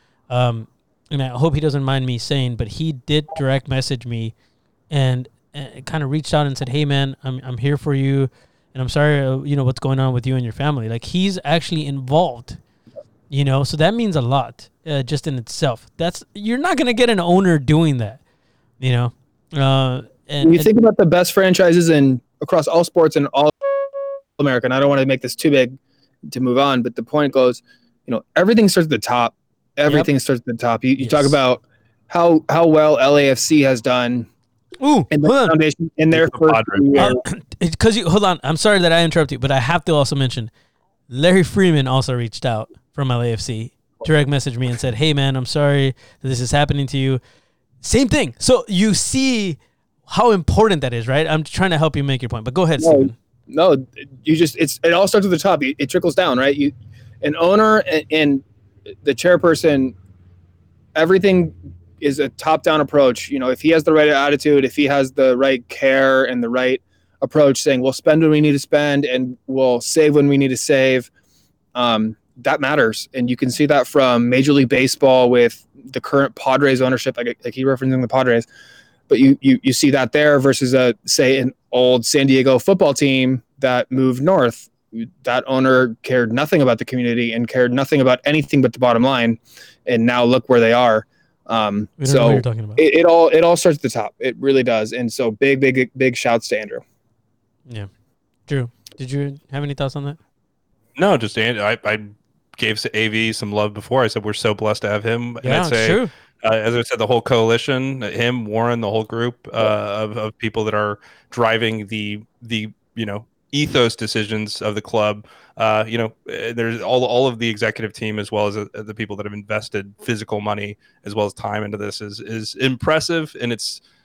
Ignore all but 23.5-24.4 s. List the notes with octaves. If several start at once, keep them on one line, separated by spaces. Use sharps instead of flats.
C#5
C#5